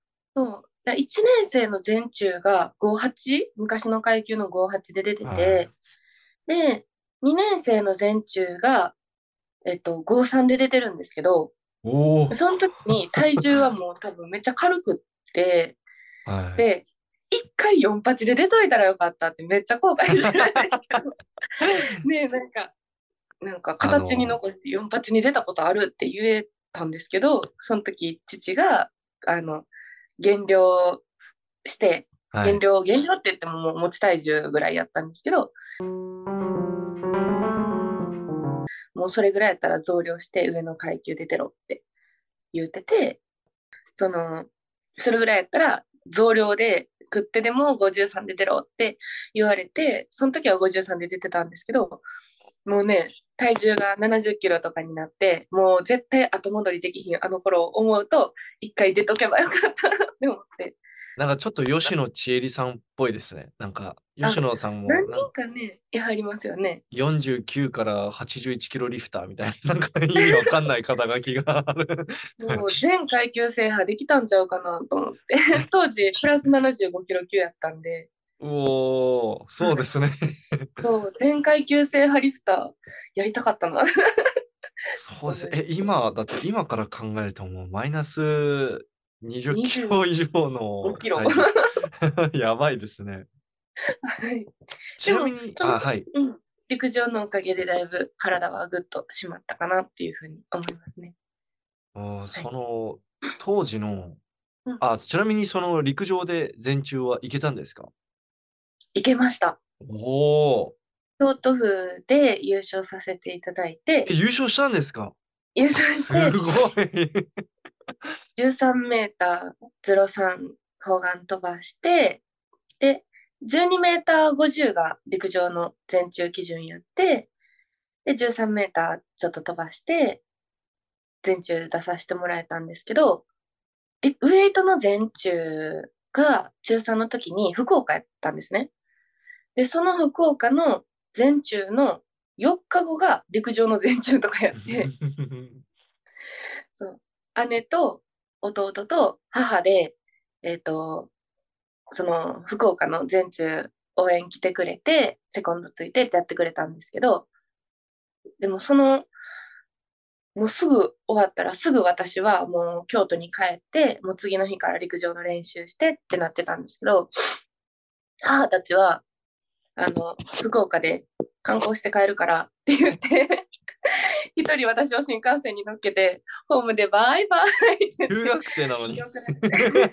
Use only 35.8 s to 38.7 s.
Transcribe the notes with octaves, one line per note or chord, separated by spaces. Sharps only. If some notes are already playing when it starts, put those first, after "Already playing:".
Already playing: F#3
G3
F#3
F3
F#3
G3
G#3
A3
G#3
F#3
F3
D#3
C#3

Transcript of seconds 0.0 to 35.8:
そう。1年 生の全中が58、昔の階級の58で出てはいて、で、2年生の全中が、えっと、53で出てるんですけど。その時に体重はもう多分めっちゃ軽くって、はい。で、一回48で出といたらよかったってめっちゃ後悔するんですけど、ねなんか、なんか形に残して48に出たことあるって言えたんですけど、その時父が、あの、減量して、はい減量、減量って言ってももう持ち体重ぐらいやったんですけど、